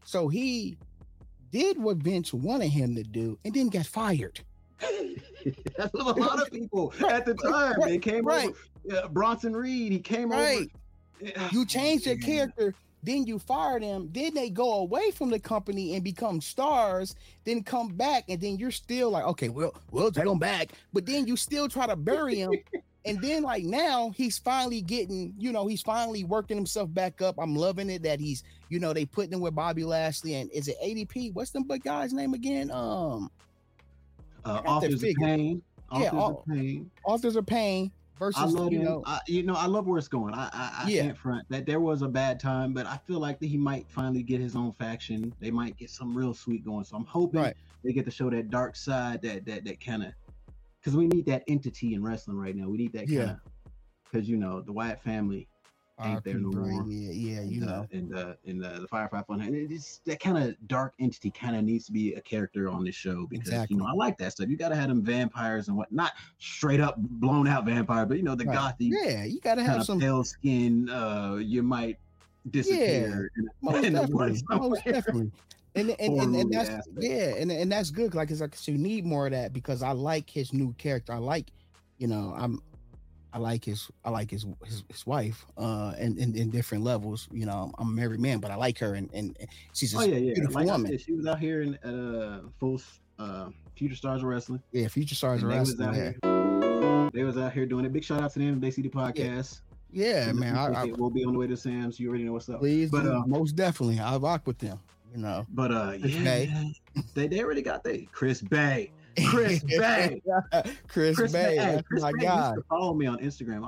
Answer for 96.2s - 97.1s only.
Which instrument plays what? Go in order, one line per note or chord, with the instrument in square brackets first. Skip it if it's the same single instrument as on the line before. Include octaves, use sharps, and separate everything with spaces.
[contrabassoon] F#2 [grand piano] E4
[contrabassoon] G2
[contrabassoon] A#2 [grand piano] C#5
[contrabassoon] D3 [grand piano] B4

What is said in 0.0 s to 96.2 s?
So he did what Vince wanted him to do, and then got fired. That's a lot of people at the time. Right, they came right. over. Yeah, Bronson Reed, he came Right. over. Yeah. You oh, changed your character, then you fire them. Then they go away from the company and become stars. Then come back, and then you're still like, okay, well, we'll take them back. But then you still try to bury them And then like now he's finally getting, you know, he's finally working himself back up. I'm loving it that he's, you know, they putting him with Bobby Lashley and is it ADP? What's the but guy's name again? Um uh, Authors of Pain. Authors yeah, of Pain. Authors of Pain versus I love you know, I, you know, I love where it's going. I I, I Yeah. can't front that there was a bad time, but I feel like that he might finally get his own faction. They might get some real sweet going. So I'm hoping Right. they get to show that dark side, that that that kind of, because we need that entity in wrestling right now. We need that Yeah. kind of, because you know the Wyatt family ain't there no Brain, more. Yeah, yeah, you and, know. uh, and uh, and uh, the Firefly Fun. And it's that kind of dark entity kind of needs to be a character on this show because Exactly. you know I like that stuff. You got to have them vampires and what, not straight up blown out vampire, but you know the Right. gothy Yeah, you gotta have some pale skin. Uh, you might disappear. in, most in definitely, most definitely. And and, and, and that's aspect. yeah, and, and that's good. Like it's like so you need more of that because I like his new character. I like, you know, I'm I like his I like his his, his wife uh and in, different levels. You know, I'm a married man, but I like her and, and she's a Oh yeah, yeah. beautiful Like woman. said, she was out here in at uh, full uh, Future Stars of Wrestling. yeah, future stars And are they was wrestling. out Yeah, here.